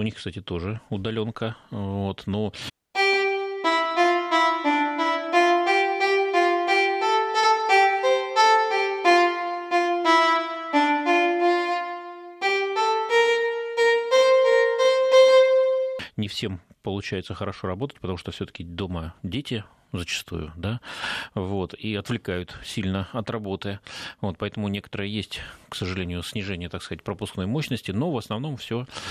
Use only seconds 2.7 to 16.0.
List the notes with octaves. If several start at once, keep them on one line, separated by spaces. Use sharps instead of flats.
G4
E4
F4
E4
D4
E4
F4
G4
G4
F4
G4
A4
A4
G4
C5
A4
G4
F4
F4
E4
D4
F4
F4
G4
A4
A#4
A#4
C5
A#4
C5
C5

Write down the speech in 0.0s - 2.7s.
У них, кстати, тоже удаленка, вот, но